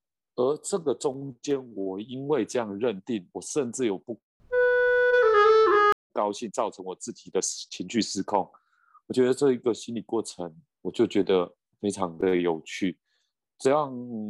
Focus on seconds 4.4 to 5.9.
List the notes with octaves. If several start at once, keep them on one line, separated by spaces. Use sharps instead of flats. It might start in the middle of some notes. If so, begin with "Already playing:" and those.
B4
B4
A4
G#4
A4
F4
G#4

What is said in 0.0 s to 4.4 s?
而这个中间，我因为这样认定，我甚至有不